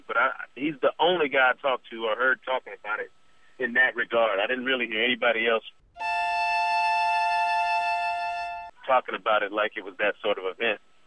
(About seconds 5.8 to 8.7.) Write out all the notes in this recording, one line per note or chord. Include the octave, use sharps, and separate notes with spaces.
F5 A5